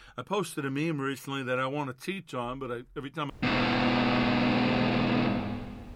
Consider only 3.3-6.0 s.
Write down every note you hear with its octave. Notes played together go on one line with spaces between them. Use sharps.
G#2 B2